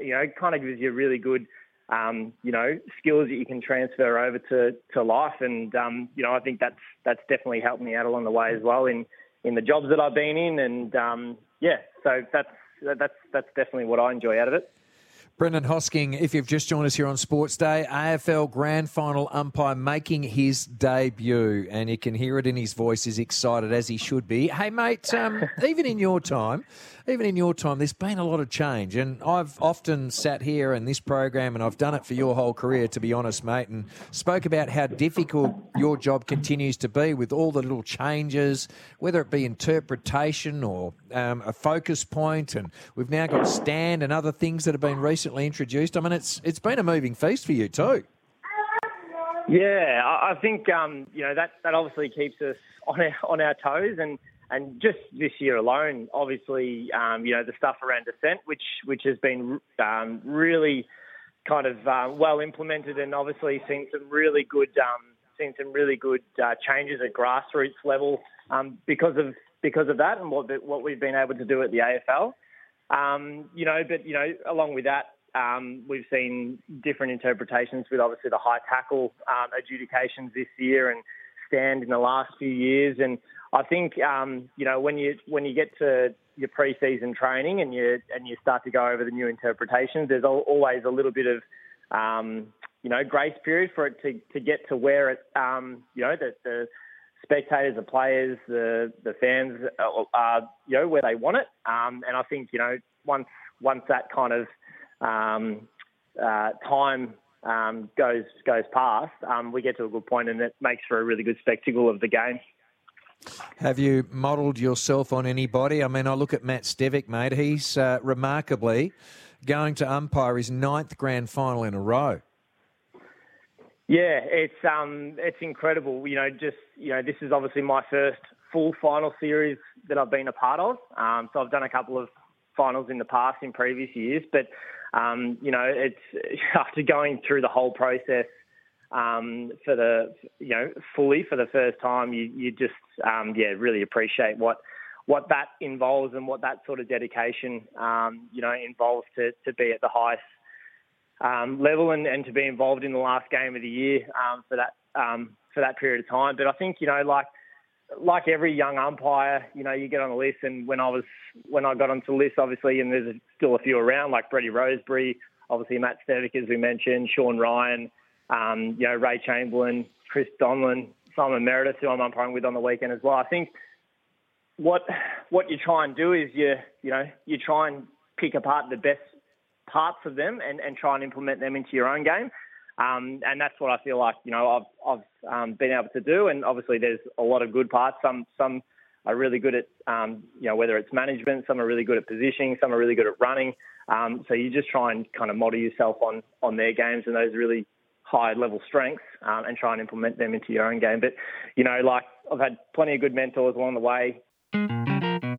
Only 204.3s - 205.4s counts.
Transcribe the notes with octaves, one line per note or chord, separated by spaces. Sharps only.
G#3
A#2
C#3 G3
F3 A#4
B2